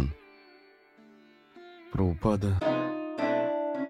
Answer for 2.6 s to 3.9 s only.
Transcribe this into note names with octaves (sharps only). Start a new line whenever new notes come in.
C3 F3 G#3 B3 D#4 F4
B2 F#3 A3 C4 D4 E4
C#4